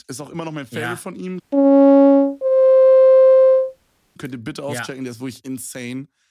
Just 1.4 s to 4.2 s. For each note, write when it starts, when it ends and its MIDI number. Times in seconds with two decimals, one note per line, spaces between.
1.54 2.30 61
2.43 3.66 72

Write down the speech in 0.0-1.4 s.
Ist auch immer noch mein Favorite ja. von ihm.